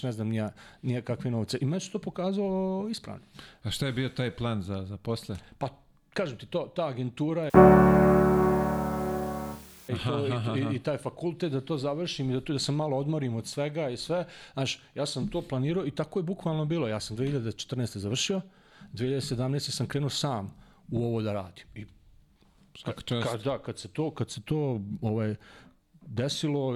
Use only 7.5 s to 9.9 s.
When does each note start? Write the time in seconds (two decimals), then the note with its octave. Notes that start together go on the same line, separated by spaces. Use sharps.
7.54 D2 F#3 F#4 D5